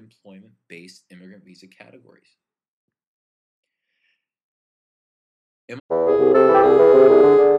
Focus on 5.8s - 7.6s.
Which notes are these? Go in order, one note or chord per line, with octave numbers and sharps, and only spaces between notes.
E2
C2 G#4
C2
C3 A4
E3
G4
C2 G#4
E3
C3
C2
D3
D3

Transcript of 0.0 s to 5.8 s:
employment based immigrant visa categories. Am